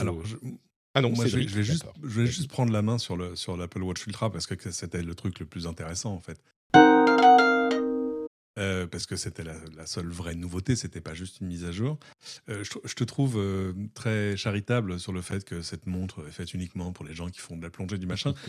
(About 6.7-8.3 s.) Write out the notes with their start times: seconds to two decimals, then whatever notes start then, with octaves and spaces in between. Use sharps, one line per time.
6.74 C4 D#4 A#4 F#5
7.07 F5
7.18 F5
7.22 F#5
7.38 F5
7.71 D#5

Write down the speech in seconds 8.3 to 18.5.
Euh, parce que c'était la, la, seule vraie nouveauté, c'était pas juste une mise à jour. Euh, je, je, te trouve euh, très charitable sur le fait que cette montre est faite uniquement pour les gens qui font de la plongée du machin.